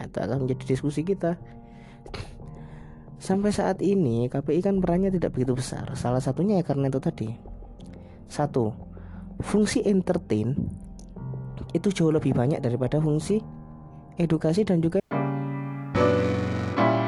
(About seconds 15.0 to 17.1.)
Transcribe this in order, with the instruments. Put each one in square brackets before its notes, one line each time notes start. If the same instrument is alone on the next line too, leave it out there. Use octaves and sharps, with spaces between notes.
[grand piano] C#3 G3 A#3
[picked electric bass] F#2 A#2 [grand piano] F#3 B3 D4
[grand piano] A#2 G3 C#4 E4